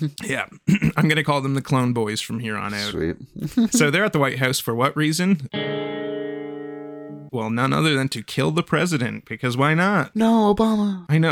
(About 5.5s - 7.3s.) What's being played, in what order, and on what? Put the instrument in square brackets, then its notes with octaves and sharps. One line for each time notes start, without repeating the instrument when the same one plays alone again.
[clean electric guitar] D3 G#3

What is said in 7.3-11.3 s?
Well, none other than to kill the president because why not? No, Obama. I know.